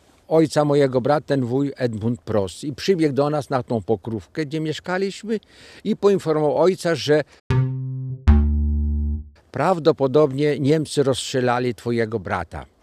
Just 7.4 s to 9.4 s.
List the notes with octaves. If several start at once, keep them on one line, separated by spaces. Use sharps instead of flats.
C3
D2